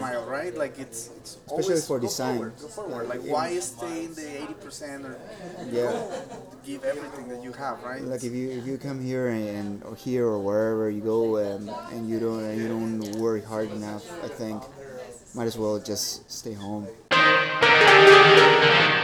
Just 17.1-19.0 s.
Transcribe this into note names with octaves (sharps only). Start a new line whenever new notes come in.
D#3 C5
D3 A#4
D#3
G#4
D3 G4
D#3
G4
D3 G#4
D#3
D3 A#4
D3
F3
D#3